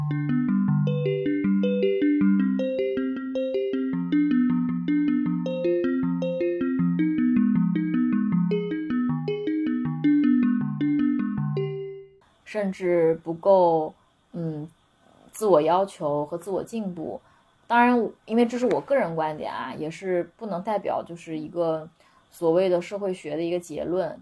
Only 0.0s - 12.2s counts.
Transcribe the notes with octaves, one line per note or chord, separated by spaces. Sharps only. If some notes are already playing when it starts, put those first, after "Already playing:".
Already playing: D3
D4
B3
G3
D3
B4
G4
D4
G3
B4
G4
D4
G3
C4
C5
G4
C4
C4
C5
G4
C4
F3
D4
B3
F3
F3
D4
B3
F3
C5
F4
C4
F3
C5
F4
C4
F3
D#4
B3
G#3
F3
D#4
B3
G#3
F3
G#4
D#4
B3
D#3
G#4
D#4
B3
D#3
D4
B3
G#3
D3
D4
B3
G#3
D3
G4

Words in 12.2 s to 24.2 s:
甚至不够嗯自我要求和自我进步。当然，因为这是我个人观点啊，也是不能代表就是一个所谓的社会学的一个结论。